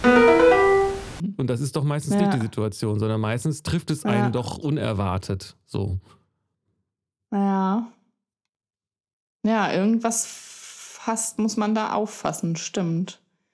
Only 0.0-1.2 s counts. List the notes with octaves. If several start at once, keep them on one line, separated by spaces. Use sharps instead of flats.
B3
A#4
E4
B4
G4